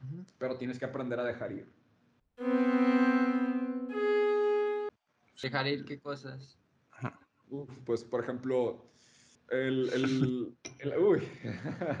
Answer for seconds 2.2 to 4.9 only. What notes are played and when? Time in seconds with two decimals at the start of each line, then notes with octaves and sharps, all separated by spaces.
2.40 B3 C4
3.92 G#4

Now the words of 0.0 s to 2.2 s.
pero tienes que aprender a dejar ir.